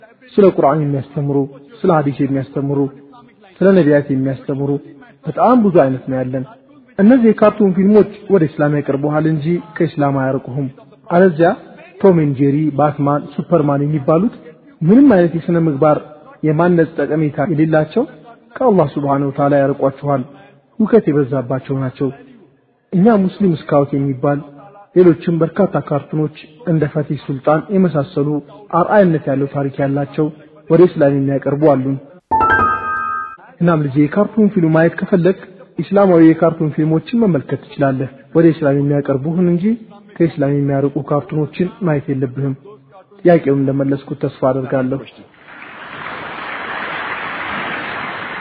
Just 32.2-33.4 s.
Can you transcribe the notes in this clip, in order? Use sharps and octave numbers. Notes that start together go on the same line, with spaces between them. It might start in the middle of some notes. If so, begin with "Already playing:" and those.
A5
E6
G6
D#6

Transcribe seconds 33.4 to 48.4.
እናም ልጄ የካርቱን ፊልም ማየት ከፈለግ ኢስላማዊ የካርቱን ፊልሞችን መመልከት ትችላለህ። ወደ እስላም የሚያቀርቡህን እንጂ ከእስላም የሚያርቁ ካርቱኖችን ማየት የለብህም። ጥያቄውን እንደመለስኩት ተስፋ አደርጋለሁ።